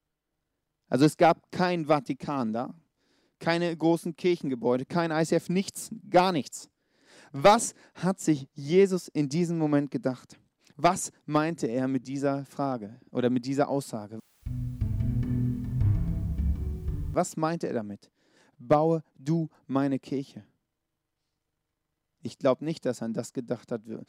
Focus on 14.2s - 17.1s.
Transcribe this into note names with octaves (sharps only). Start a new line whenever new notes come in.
B2
A2
B2
E1
C2
G#2
E3
C#2
C#2
F#2
D3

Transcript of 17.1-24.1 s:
Was meinte er damit? Baue du meine Kirche. Ich glaube nicht, dass er an das gedacht hat,